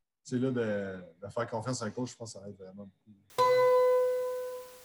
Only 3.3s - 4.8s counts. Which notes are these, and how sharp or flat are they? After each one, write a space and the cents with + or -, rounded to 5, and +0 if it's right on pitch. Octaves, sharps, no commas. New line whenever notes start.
B4 +30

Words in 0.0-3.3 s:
C'est là de, faire confiance à un coach, je pense que ça aide vraiment beaucoup.